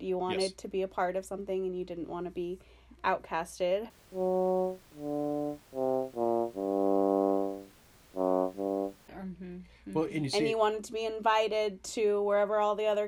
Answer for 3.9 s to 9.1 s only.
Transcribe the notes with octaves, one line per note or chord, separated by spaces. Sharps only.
F#3
D3
C3
A#2
G2
F#2
G2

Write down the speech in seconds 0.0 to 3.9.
You wanted Yes. to be a part of something and you didn't want to be outcasted.